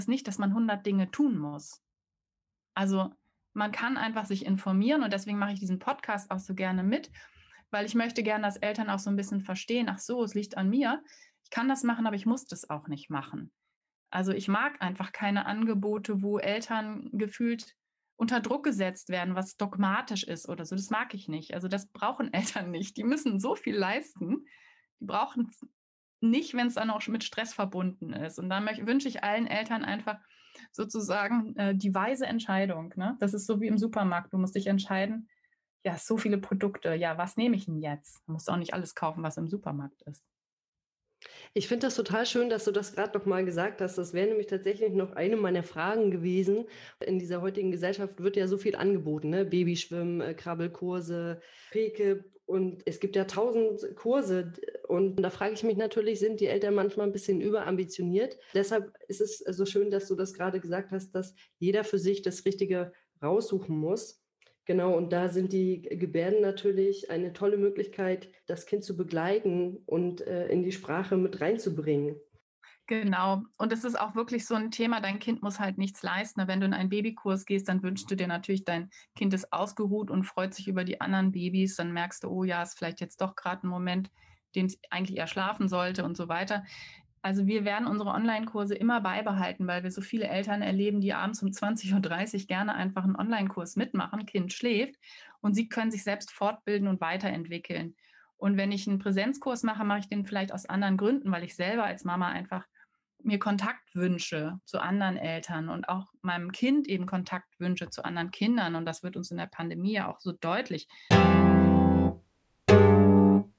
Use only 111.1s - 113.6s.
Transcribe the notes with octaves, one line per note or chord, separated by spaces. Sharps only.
F2 E3 G3
G2 G#3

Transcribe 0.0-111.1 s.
das nicht, dass man 100 Dinge tun muss. Also man kann einfach sich informieren und deswegen mache ich diesen Podcast auch so gerne mit, weil ich möchte gerne, dass Eltern auch so ein bisschen verstehen, ach so, es liegt an mir. Ich kann das machen, aber ich muss das auch nicht machen. Also ich mag einfach keine Angebote, wo Eltern gefühlt unter Druck gesetzt werden, was dogmatisch ist oder so. Das mag ich nicht. Also das brauchen Eltern nicht. Die müssen so viel leisten. Die brauchen nicht, wenn es dann auch mit Stress verbunden ist. Und dann wünsche ich allen Eltern einfach sozusagen äh, die weise Entscheidung. Ne? Das ist so wie im Supermarkt. Du musst dich entscheiden, ja, so viele Produkte, ja, was nehme ich denn jetzt? Du musst auch nicht alles kaufen, was im Supermarkt ist. Ich finde das total schön, dass du das gerade noch mal gesagt hast. Das wäre nämlich tatsächlich noch eine meiner Fragen gewesen. In dieser heutigen Gesellschaft wird ja so viel angeboten, ne? Babyschwimmen, äh, Krabbelkurse, Peke und es gibt ja tausend Kurse. Und da frage ich mich natürlich, sind die Eltern manchmal ein bisschen überambitioniert? Deshalb ist es so schön, dass du das gerade gesagt hast, dass jeder für sich das richtige raussuchen muss. Genau, und da sind die Gebärden natürlich eine tolle Möglichkeit, das Kind zu begleiten und äh, in die Sprache mit reinzubringen. Genau. Und es ist auch wirklich so ein Thema, dein Kind muss halt nichts leisten. Wenn du in einen Babykurs gehst, dann wünschst du dir natürlich, dein Kind ist ausgeruht und freut sich über die anderen Babys. Dann merkst du, oh ja, ist vielleicht jetzt doch gerade ein Moment, den es eigentlich eher schlafen sollte und so weiter. Also wir werden unsere Online-Kurse immer beibehalten, weil wir so viele Eltern erleben, die abends um 20.30 Uhr gerne einfach einen Online-Kurs mitmachen, Kind schläft und sie können sich selbst fortbilden und weiterentwickeln. Und wenn ich einen Präsenzkurs mache, mache ich den vielleicht aus anderen Gründen, weil ich selber als Mama einfach mir Kontakt wünsche zu anderen Eltern und auch meinem Kind eben Kontakt wünsche zu anderen Kindern. Und das wird uns in der Pandemie ja auch so deutlich,